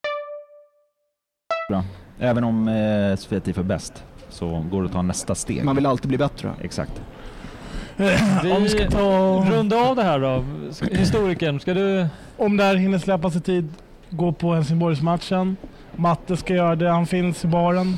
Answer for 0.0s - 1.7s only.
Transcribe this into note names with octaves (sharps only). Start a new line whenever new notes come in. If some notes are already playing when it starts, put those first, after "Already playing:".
D5
E5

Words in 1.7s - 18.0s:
bra. Även om eh, Sofia Tifo är bäst så går det att ta nästa steg. Man vill alltid bli bättre. Exakt. Om vi ska ta... Runda av det här då. Historikern, ska du... Om det här hinner släppas i tid, gå på Helsingborgsmatchen. Matte ska göra det. Han finns i baren.